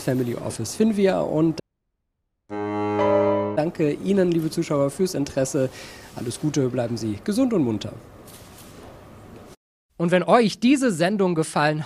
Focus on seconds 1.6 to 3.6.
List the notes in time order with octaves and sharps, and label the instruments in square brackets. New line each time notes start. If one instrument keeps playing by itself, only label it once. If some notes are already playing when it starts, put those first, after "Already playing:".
[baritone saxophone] G#2
[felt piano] D5 B5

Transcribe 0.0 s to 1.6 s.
Family Office Finvia. Und